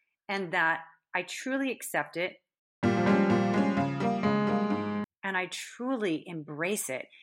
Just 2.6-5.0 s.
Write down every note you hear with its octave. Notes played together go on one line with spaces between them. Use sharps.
A#2 G3
F3
G3 G#3 C#4
A#2 F3
G#3 C#4
C#3
G3 A#3
C#3 G#3
G3 A#3
G#2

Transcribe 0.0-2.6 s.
and that I truly accept it